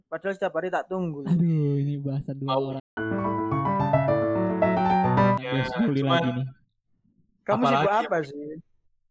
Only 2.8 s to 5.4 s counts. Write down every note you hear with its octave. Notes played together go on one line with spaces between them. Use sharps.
A2 F#6
G3
C#6
A2 B5
A2
C#3 C#6
G3 B5
C#3 A5
C#3 E5
A2 D5
A2
F#3
A2
F#3 E5
F#3 G5
A5
F#3 G5
B2 A5
G3 B5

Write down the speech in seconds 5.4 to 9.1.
Maunya, bos Juli cuman- lagi nih. Kamu sibuk ya, apa sih?